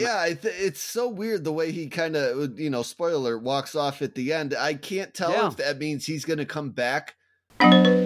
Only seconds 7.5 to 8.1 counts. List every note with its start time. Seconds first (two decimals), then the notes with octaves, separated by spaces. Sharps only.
7.60 F#3 B3 D4 F#5
7.72 C5
7.85 B4